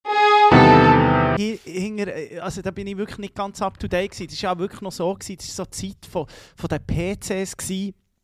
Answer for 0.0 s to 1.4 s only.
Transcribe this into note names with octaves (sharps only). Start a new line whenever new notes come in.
G#4
E2 C3 D#3 G3 B3 A4